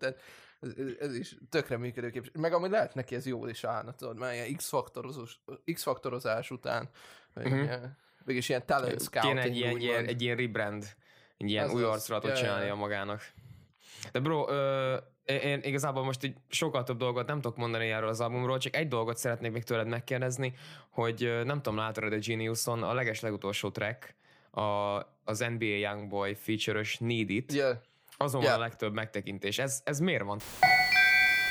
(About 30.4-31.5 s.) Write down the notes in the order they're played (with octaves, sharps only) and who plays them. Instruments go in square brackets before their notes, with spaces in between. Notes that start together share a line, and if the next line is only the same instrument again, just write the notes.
[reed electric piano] F#5 [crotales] B6 C#7
[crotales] G6 D7